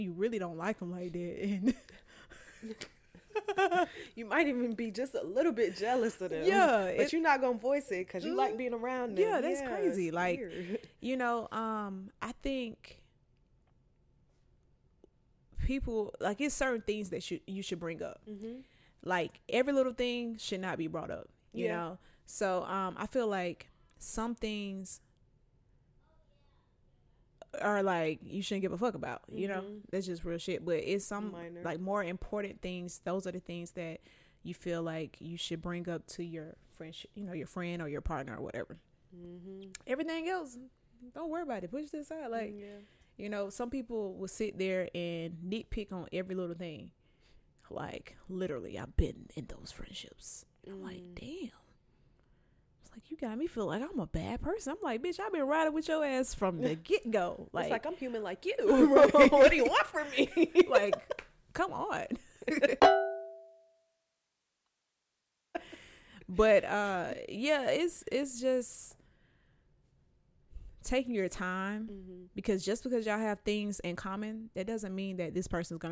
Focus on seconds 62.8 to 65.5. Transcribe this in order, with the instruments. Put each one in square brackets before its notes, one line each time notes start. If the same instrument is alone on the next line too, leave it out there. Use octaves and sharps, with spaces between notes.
[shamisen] G4 E5 F#5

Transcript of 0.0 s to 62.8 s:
You really don't like them like that. And You might even be just a little bit jealous of them. Yeah, But you're not going to voice it because you like Mhm. being around them. Yeah, that's crazy. Like, weird. you know, um, I think people like it's certain things that should you should bring up. Mm-hmm. Like every little thing should not be brought up. You Yeah. know, so um, I feel like some things are like you shouldn't give a fuck about. You know, Mhm. that's just real shit. But it's some Minor. like more important things. Those are the things that you feel like you should bring up to your friendship. You know, your friend or your partner or whatever. Mm-hmm. Everything else, don't worry about it. Push this aside. Like yeah. You know, some people will sit there and nitpick on every little thing. Like literally, I've been in those friendships. I'm like, Mm. damn. It's like you got me feel like I'm a bad person. I'm like, bitch, I've been riding with your ass from the get go. Like, Like, it's like I'm human like you. what do you want from me? like, come on.